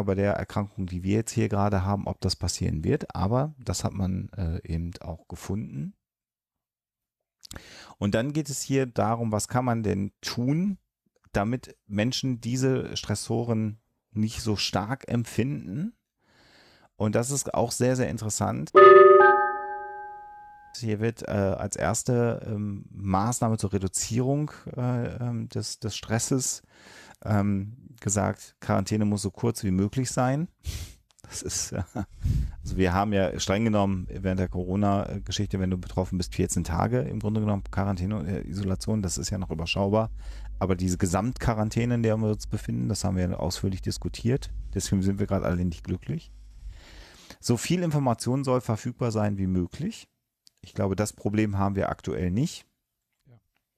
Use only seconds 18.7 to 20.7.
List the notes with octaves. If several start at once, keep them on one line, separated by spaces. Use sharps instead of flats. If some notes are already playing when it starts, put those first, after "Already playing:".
F#4 G4 D5 D#6 A6
G#5 G6